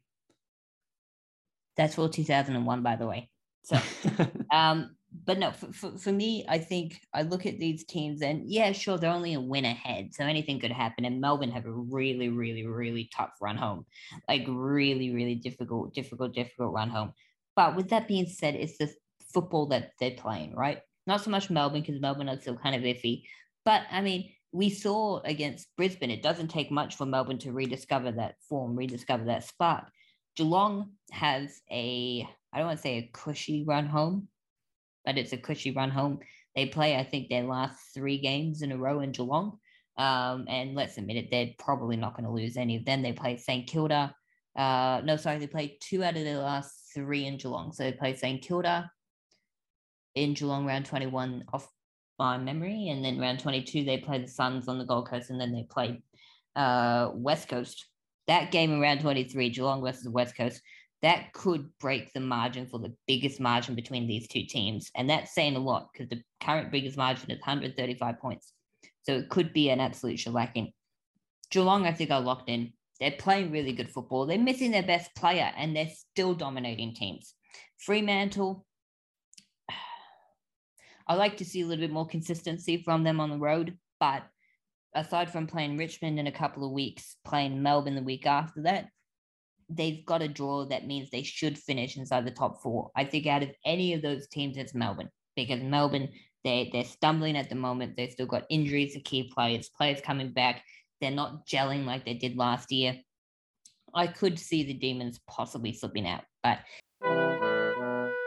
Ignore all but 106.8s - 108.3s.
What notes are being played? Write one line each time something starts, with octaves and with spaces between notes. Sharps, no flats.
C3 E3 G3 B4
A2 E3 G3 B4
B2 G3 B4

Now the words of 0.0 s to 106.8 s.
That's for 2001, by the way. So, um, but no, for, for, for, me, I think I look at these teams and yeah, sure, they're only a win ahead. So anything could happen. And Melbourne have a really, really, really tough run home. Like really, really difficult, difficult, difficult run home. But with that being said, it's the football that they're playing, right? Not so much Melbourne because Melbourne are still kind of iffy. But I mean, we saw against Brisbane, it doesn't take much for Melbourne to rediscover that form, rediscover that spark. Geelong has a, I don't want to say a cushy run home, but it's a cushy run home. They play, I think, their last three games in a row in Geelong. Um, and let's admit it, they're probably not going to lose any of them. They play St Kilda. Uh, no, sorry, they played two out of their last three in Geelong. So they play St Kilda in Geelong round 21 off my memory. And then round 22, they play the Suns on the Gold Coast. And then they play uh, West Coast that game in round 23, Geelong versus West Coast, that could break the margin for the biggest margin between these two teams. And that's saying a lot because the current biggest margin is 135 points. So it could be an absolute shellacking. Geelong, I think, are locked in. They're playing really good football. They're missing their best player and they're still dominating teams. Fremantle, I like to see a little bit more consistency from them on the road, but aside from playing Richmond in a couple of weeks, playing Melbourne the week after that, they've got a draw that means they should finish inside the top four. I think out of any of those teams, it's Melbourne because Melbourne they they're stumbling at the moment. They've still got injuries to key players, players coming back. They're not gelling like they did last year. I could see the Demons possibly slipping out, but